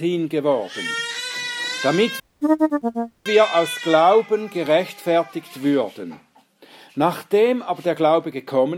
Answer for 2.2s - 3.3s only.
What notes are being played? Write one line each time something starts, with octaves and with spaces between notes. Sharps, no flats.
D4
D#4
D#4
D4
A#3
A#3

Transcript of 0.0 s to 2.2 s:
hin geworden, damit